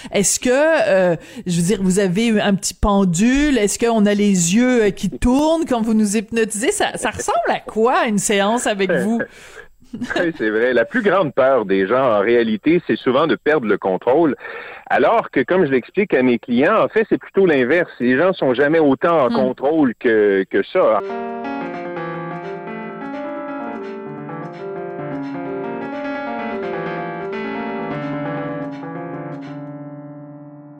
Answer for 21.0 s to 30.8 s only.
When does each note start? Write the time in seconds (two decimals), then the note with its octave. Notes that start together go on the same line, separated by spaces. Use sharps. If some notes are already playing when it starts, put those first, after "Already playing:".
Already playing: G3
21.10 A#3
21.44 C#4
21.61 F3
21.74 F3
21.85 F3
21.96 E3
22.14 E3
22.31 F3
22.43 G3
22.55 G3
22.67 A3
22.78 G3
22.89 A3
23.01 C#4
23.13 D4
23.24 E4
23.36 E4
23.48 C#4
23.60 A#3
23.67 A3
23.74 G3
23.81 A3
24.06 D3
24.17 D3
24.29 E3
24.41 F3
24.59 G3
24.76 F3
24.99 D3
25.11 C#3
25.34 F3
25.45 G3
25.64 A#3
25.81 C#4
25.92 D4
26.04 C#4
26.15 C#4
26.27 A#3
26.39 A3
26.51 G3
26.63 F3
26.73 E3
26.86 F3
26.98 F3
27.20 G3
27.33 A3
27.44 C#4
27.55 A#3
27.67 G3
27.79 E3
27.91 D3
28.02 C#3
28.13 D3
28.25 E3
28.37 E3
28.49 D3
28.59 C#3
28.83 E3
28.95 F3
29.13 D3
29.31 C#3
29.47 D3